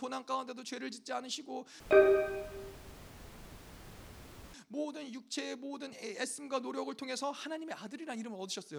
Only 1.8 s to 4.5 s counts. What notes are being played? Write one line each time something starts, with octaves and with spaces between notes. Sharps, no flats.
G4 D#5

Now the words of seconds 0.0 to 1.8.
고난 가운데도 죄를 짓지 않으시고